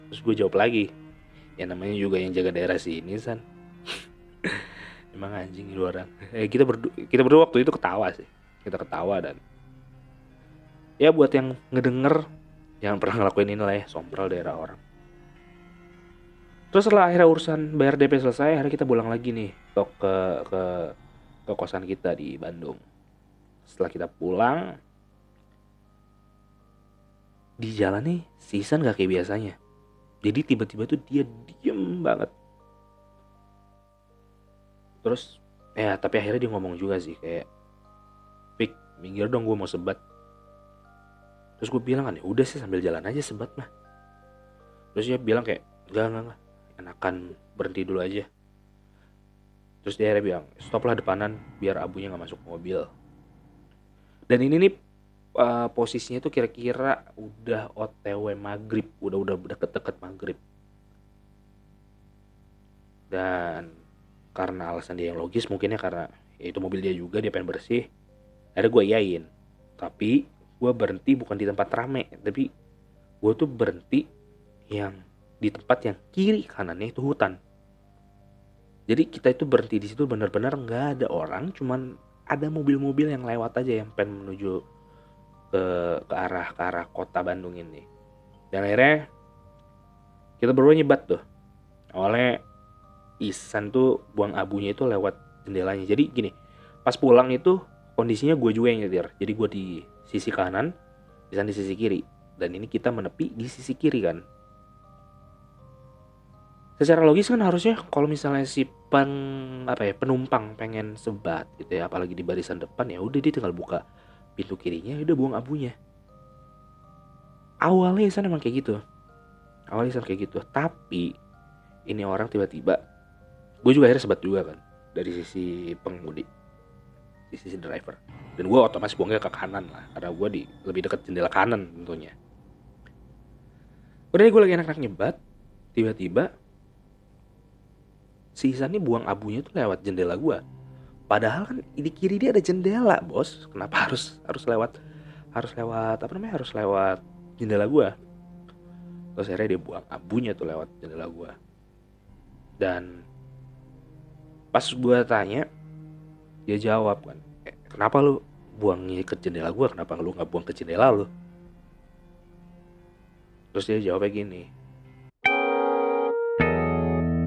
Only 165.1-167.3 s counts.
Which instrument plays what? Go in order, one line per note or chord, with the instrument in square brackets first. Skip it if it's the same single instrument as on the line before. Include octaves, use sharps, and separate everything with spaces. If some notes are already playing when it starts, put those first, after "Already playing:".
[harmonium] B3 C#4 G#4 [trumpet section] A#4 [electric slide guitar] G5
[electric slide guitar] E2 A4 D#5 [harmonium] F#3 G#4